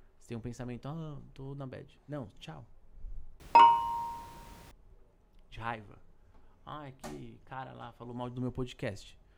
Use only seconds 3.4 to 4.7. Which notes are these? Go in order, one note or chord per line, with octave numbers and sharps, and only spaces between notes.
A#5 C6